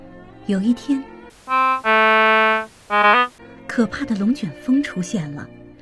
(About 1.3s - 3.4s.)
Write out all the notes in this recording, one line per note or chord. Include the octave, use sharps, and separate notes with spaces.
C4
A3
G#3
G#3
B3